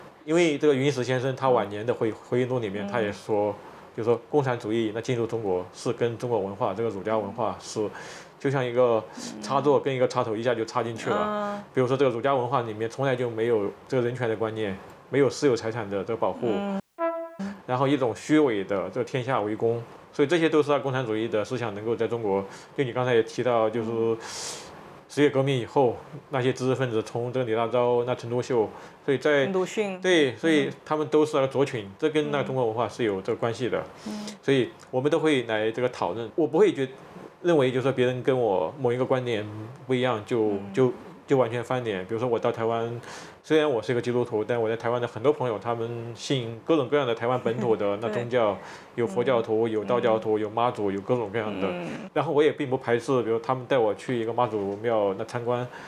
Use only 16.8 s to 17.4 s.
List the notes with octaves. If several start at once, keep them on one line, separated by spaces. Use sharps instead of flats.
E4